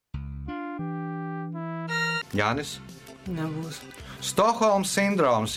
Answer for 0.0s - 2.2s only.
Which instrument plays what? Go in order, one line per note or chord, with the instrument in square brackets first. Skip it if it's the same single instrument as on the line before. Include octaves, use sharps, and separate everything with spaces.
[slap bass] C#2
[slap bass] D4 [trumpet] F4
[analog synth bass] E3 [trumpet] G4
[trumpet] E4
[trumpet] A#4 [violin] F6 A#6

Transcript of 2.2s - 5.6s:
Jānis. Nebūs. Stokholmas sindroms.